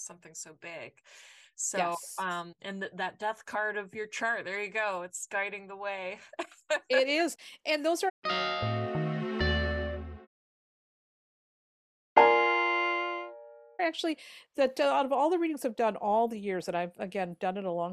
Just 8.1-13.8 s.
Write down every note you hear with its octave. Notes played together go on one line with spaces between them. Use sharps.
F#3 D#5 F5
A2 A3 C4 F#4
D#3
D#2 D5
F4 A#4 D5 G#5